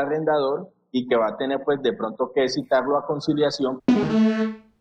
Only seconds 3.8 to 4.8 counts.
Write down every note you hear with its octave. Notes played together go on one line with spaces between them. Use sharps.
B3
G#3
D#3
A3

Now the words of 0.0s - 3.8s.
arrendador y que va a tener pues de pronto que citarlo a conciliación